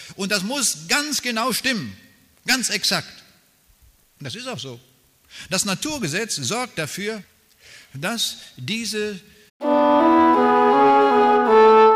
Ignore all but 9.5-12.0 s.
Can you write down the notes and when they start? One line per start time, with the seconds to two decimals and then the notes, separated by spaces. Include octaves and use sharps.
9.63 B3 D4
10.00 E4
10.37 B3 G#4
10.73 C#4
11.11 B3
11.47 A3 A4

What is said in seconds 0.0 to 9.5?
Und das muss ganz genau stimmen. Ganz exakt. Und das ist auch so. Das Naturgesetz sorgt dafür, dass diese